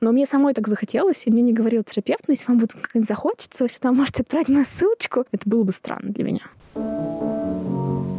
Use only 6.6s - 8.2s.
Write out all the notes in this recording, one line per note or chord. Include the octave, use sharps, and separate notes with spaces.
A3 D4
E3
A3 D4
F#2
C#3 F#3 A#3
F#2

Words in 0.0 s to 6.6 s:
Но мне самой так захотелось, и мне не говорил терапевт, но если вам как-нибудь захочется, вы всегда можете отправить мою ссылочку. Это было бы странно для меня.